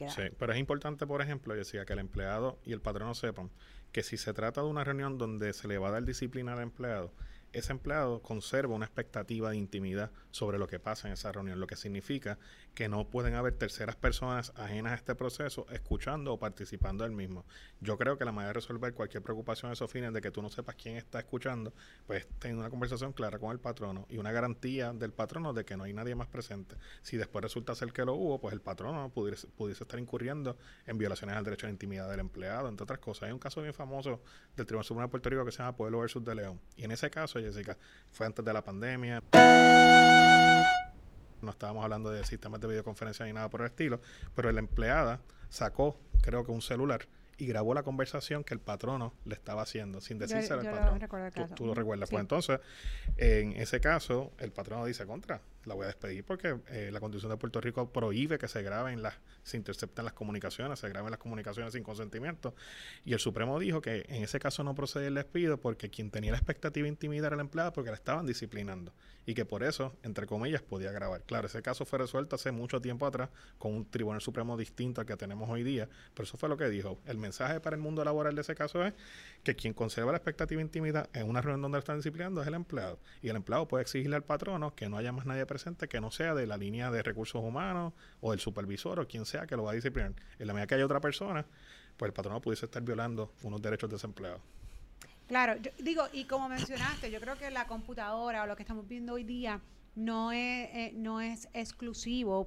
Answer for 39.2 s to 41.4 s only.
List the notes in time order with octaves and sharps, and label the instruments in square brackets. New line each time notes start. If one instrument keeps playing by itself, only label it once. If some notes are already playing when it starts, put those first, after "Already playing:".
[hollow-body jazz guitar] E3 B3 [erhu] F#5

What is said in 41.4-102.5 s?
no estábamos hablando de sistemas de videoconferencia ni nada por el estilo, pero la empleada sacó, creo que un celular y grabó la conversación que el patrono le estaba haciendo sin decírselo al patrón. Tú, lo recuerdas. Pues entonces, en ese caso, el patrono dice contra la voy a despedir porque eh, la Constitución de Puerto Rico prohíbe que se graben las, se intercepten las comunicaciones, se graben las comunicaciones sin consentimiento. Y el Supremo dijo que en ese caso no procede el despido porque quien tenía la expectativa de intimidar era la empleada porque la estaban disciplinando y que por eso, entre comillas, podía grabar. Claro, ese caso fue resuelto hace mucho tiempo atrás con un Tribunal Supremo distinto al que tenemos hoy día, pero eso fue lo que dijo. El mensaje para el mundo laboral de ese caso es que quien conserva la expectativa de en una reunión donde la están disciplinando es el empleado y el empleado puede exigirle al patrono que no haya más nadie presente que no sea de la línea de recursos humanos o del supervisor o quien sea que lo va a disciplinar. En la medida que haya otra persona, pues el patrono pudiese estar violando unos derechos desempleados. Claro, yo digo, y como mencionaste, yo creo que la computadora o lo que estamos viendo hoy día no es, eh, no es exclusivo